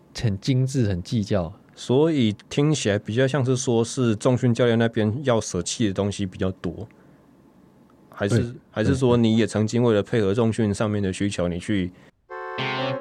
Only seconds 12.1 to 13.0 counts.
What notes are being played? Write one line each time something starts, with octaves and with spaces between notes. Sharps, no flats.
F#4 A4 C5
C3 G#3
C4 C#4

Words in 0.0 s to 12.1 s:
很精致，很计较，所以听起来比较像是说，是重训教练那边要舍弃的东西比较多，还是还是说你也曾经为了配合重训上面的需求，你去